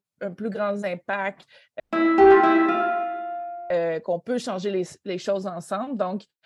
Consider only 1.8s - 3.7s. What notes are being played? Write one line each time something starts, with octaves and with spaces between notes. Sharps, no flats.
E4
G4
F4
E4
F4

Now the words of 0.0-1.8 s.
un plus grand impact,